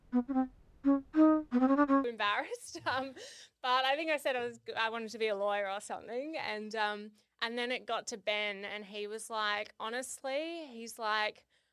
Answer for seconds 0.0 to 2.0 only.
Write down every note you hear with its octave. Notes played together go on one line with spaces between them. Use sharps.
B3
C#4
C4
C#4
D#4
B3
C4
C#4
D4
C#4